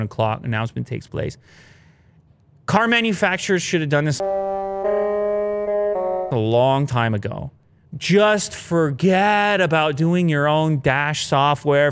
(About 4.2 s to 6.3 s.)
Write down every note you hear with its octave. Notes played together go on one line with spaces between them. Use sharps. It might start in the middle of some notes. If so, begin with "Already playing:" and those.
Already playing: G3
G#3
G#3
F#3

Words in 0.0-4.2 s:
o'clock, announcement takes place. Car manufacturers should have done this